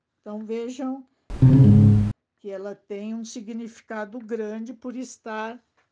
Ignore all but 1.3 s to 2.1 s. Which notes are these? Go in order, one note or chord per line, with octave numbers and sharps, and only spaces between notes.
C3
C#3
G#2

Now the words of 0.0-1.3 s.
então vejam